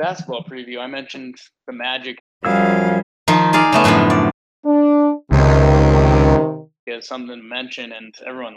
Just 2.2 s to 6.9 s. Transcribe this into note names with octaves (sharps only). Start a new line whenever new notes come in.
F#2 F3 G3 G#4 F5 E6
D#3 F3 D#4
D#4 G#4 D5 F5
C#3 A3 B3
F#2 A2 D3 F3 B3
D5
D4
C#2 C3 D#3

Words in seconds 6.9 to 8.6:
as something to mention, and everyone